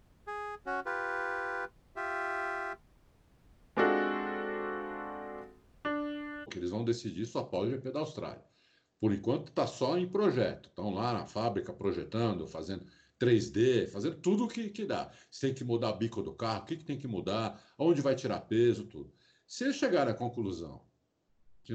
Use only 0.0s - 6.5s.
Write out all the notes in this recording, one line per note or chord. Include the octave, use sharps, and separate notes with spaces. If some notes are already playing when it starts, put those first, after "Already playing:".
G#4
C#4 F#4
F4 G4 B4
F4 G4 E5
G#3 C4 D4 F4 F#4 A4
D4